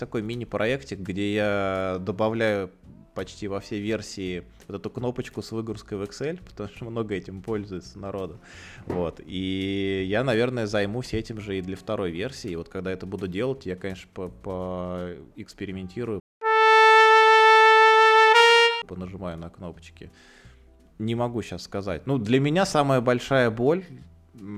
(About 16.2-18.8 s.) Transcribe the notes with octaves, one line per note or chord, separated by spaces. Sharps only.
A4
A#4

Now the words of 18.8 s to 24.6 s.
понажимаю на кнопочки. Не могу сейчас сказать. Ну, для меня самая большая боль,